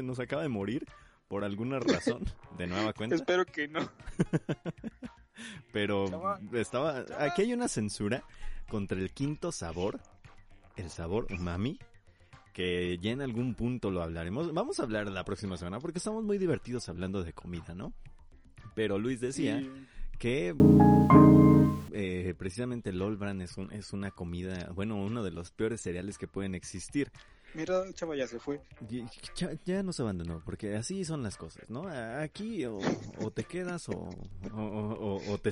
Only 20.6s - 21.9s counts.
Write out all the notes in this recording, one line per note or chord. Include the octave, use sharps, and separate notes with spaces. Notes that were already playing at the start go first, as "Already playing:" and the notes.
Already playing: F2 D3 G#3 D#4
G#5
F2 D3 G#3 D#4 C6